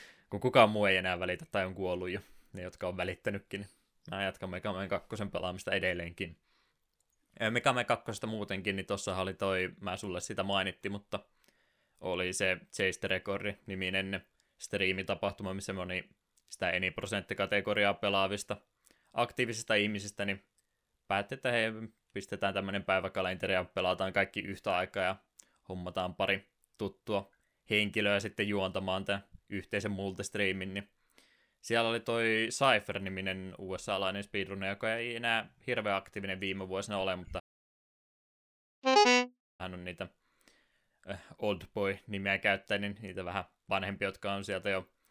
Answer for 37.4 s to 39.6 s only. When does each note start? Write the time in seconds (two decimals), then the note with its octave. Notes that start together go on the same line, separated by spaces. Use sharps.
38.86 C4
38.96 G#4
39.05 B3